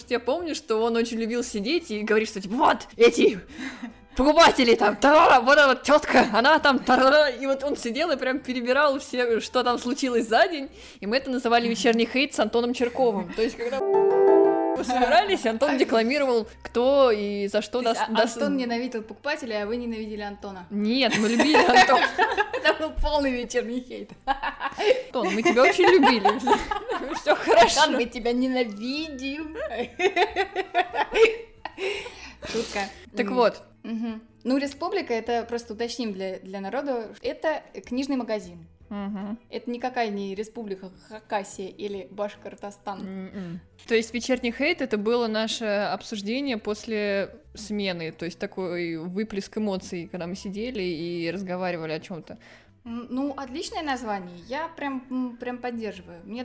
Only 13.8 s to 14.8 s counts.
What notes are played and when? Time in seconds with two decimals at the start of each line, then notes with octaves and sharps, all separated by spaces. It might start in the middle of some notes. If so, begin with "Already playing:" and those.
Already playing: A3 D4 G4
13.93 G3 A4
14.10 G4 B4
14.27 E4 A4
14.44 G4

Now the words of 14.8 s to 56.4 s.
мы собирались, Антон декламировал, кто и за что даст... а- Антон ненавидел покупателя, а вы ненавидели Антона. Нет, мы любили Антон. Это был полный вечерний хейт. Антон, мы тебя очень любили. Все Антон, хорошо. мы тебя ненавидим. Шутка. Так вот, мгм. Ну, республика, это просто уточним для, для народа, это книжный магазин. Мгм. Это никакая не республика Хакасия или Башкортостан. М-м. То есть вечерний хейт это было наше обсуждение после смены, то есть такой выплеск эмоций, когда мы сидели и разговаривали о чем-то. Ну, отличное название. Я прям, прям поддерживаю. Меня